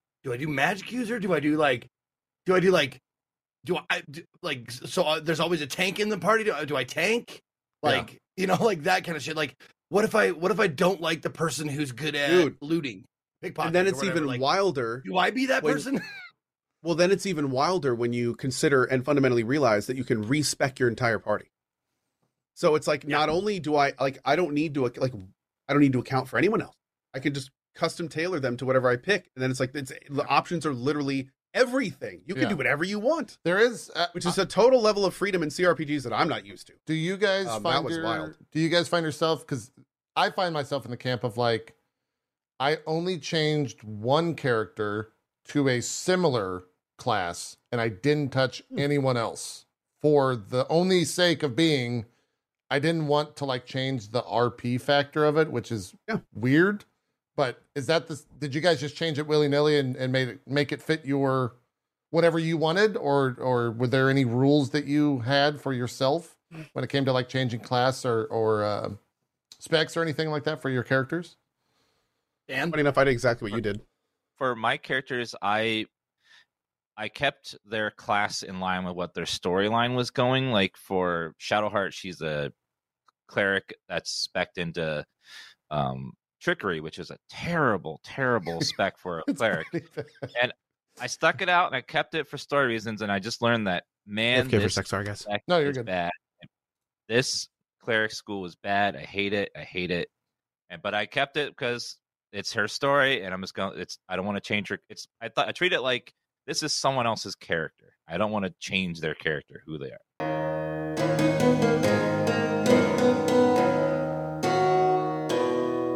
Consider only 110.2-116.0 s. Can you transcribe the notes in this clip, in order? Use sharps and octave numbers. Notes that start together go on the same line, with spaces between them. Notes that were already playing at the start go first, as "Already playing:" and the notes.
Already playing: D#2 D#3
D#2 D#3 E4
D#4
B3
A#3
G#2 D#3 G#3
A#3
B3
F#2 D#3 A#3
B3
B3
D#2 D#3
D#2 D#3 F#4
E2 B2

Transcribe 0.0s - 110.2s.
do I do magic user? Do I do like, do I do like, do I do, like? So uh, there's always a tank in the party. Do, I- do I tank? Like you know, like that kind of shit. Like, what if I, what if I don't like the person who's good at Dude. looting, and then it's even like, wilder. Do I be that when- person? Well, then it's even wilder when you consider and fundamentally realize that you can respec your entire party. So it's like not only do I like I don't need to like I don't need to account for anyone else. I can just custom tailor them to whatever I pick, and then it's like it's the options are literally everything. You can Yeah. do whatever you want, There is, uh, which is a total level of freedom in CRPGs that I'm not used to. Do you guys Um, that was your, wild. Do you guys find yourself because I find myself in the camp of like I only changed one character to a similar class and I didn't touch Hmm. anyone else for the only sake of being I didn't want to like change the RP factor of it, which is Yeah. weird. But is that the did you guys just change it willy nilly and, and made it make it fit your whatever you wanted, or or were there any rules that you had for yourself when it came to like changing class or or uh, specs or anything like that for your characters? Dan, Funny enough, I did exactly what you did. For my characters, I I kept their class in line with what their storyline was going. Like for Shadowheart, she's a cleric that's spec into um, trickery, which is a terrible, terrible spec for a cleric. and. I stuck it out and I kept it for story reasons, and I just learned that man, AFK for this sex, sorry guys. spec No, you're good. bad. This cleric school was bad. I hate it. I hate it. And but I kept it because it's her story, and I'm just going. It's I don't want to change her. It's I thought I treat it like this is someone else's character. I don't want to change their character, who they are.